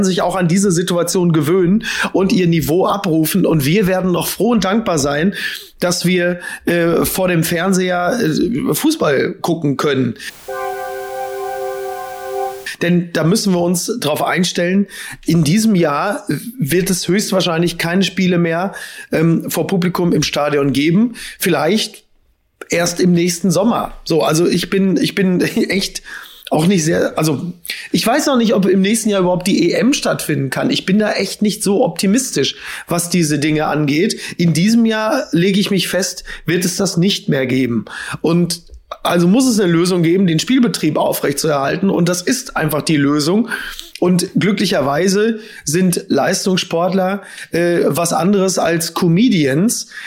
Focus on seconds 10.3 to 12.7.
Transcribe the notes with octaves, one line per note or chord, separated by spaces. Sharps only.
G4 C5 F#5 G5